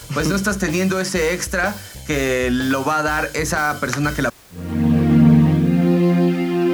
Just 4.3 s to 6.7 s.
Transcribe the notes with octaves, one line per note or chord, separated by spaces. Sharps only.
F2 D#3 A#3
F3 C4 F4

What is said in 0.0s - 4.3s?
pues no estás teniendo ese extra que lo va a dar esa persona que la